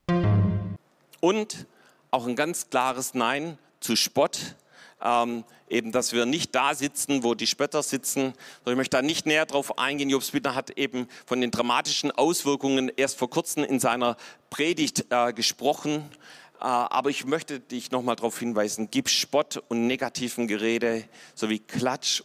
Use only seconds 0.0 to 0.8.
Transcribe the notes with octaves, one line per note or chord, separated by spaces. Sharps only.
F3
G#2
G2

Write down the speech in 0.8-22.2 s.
Und auch ein ganz klares Nein zu Spott, ähm, eben, dass wir nicht da sitzen, wo die Spötter sitzen. Ich möchte da nicht näher drauf eingehen. Jobs Bittner hat eben von den dramatischen Auswirkungen erst vor kurzem in seiner Predigt äh, gesprochen. Äh, aber ich möchte dich nochmal darauf hinweisen, gib Spott und negativen Gerede sowie Klatsch